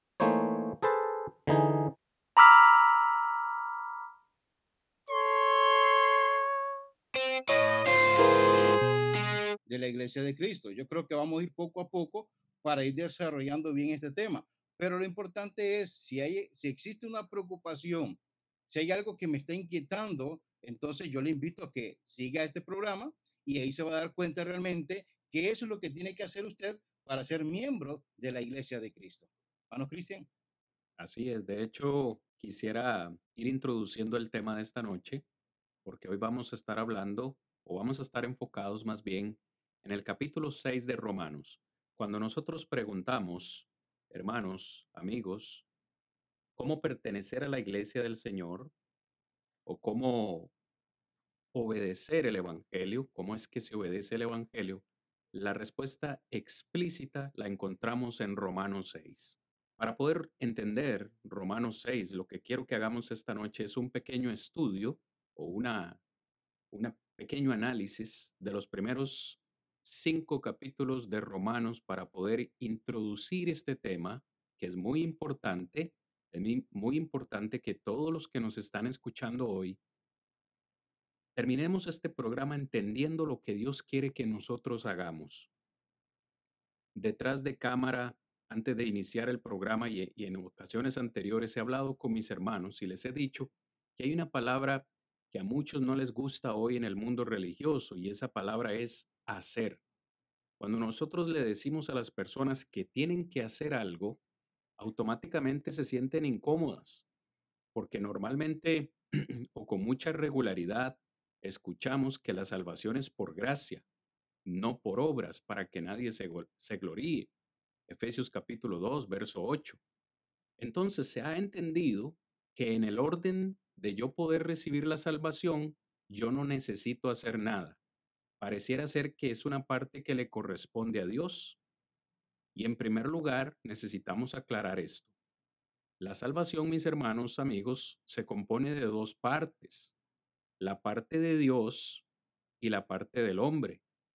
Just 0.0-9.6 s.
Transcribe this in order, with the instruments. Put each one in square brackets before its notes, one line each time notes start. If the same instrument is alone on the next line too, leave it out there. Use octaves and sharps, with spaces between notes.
[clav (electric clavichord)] E3 A3 A#3 D#4 C5 C#5
G#4 A4 B4 C5 A5
D3 E3 D#4 G#4
[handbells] A#5 B5 D6 E6 F6 B6
[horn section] A4 C6 [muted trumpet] C#5
[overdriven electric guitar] C4
[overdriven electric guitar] A2 [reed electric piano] C#5 [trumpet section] D#5
[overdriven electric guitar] G#2 F4 [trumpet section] C5 [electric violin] C7
[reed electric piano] E4 A#4 B4 [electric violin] G#4
[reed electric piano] B2
[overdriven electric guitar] G#3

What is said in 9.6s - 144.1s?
de la iglesia de Cristo? Yo creo que vamos a ir poco a poco para ir desarrollando bien este tema. Pero lo importante es, si, hay, si existe una preocupación, si hay algo que me está inquietando, entonces yo le invito a que siga este programa y ahí se va a dar cuenta realmente que eso es lo que tiene que hacer usted para ser miembro de la iglesia de Cristo. Hermano Cristian. Así es. De hecho, quisiera ir introduciendo el tema de esta noche, porque hoy vamos a estar hablando o vamos a estar enfocados más bien en el capítulo 6 de Romanos. Cuando nosotros preguntamos, hermanos, amigos, cómo pertenecer a la iglesia del Señor o cómo obedecer el Evangelio, cómo es que se obedece el Evangelio, la respuesta explícita la encontramos en Romanos 6. Para poder entender Romanos 6, lo que quiero que hagamos esta noche es un pequeño estudio o una, un pequeño análisis de los primeros cinco capítulos de Romanos para poder introducir este tema, que es muy importante, es muy importante que todos los que nos están escuchando hoy terminemos este programa entendiendo lo que Dios quiere que nosotros hagamos. Detrás de cámara, antes de iniciar el programa y, y, en ocasiones anteriores he hablado con mis hermanos y les he dicho que hay una palabra que a muchos no les gusta hoy en el mundo religioso y esa palabra es hacer. Cuando nosotros le decimos a las personas que tienen que hacer algo, automáticamente se sienten incómodas, porque normalmente o con mucha regularidad escuchamos que la salvación es por gracia, no por obras, para que nadie se, gloríe. Efesios capítulo 2, verso 8. Entonces se ha entendido que en el orden de yo poder recibir la salvación, yo no necesito hacer nada. Pareciera ser que es una parte que le corresponde a Dios. Y en primer lugar, necesitamos aclarar esto. La salvación, mis hermanos, amigos, se compone de dos partes. La parte de Dios y la parte del hombre.